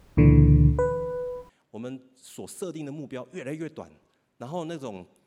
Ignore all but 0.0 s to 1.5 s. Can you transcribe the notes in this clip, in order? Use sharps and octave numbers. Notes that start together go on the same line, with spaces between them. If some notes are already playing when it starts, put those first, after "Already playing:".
C#2 A#2 D3 E3
B4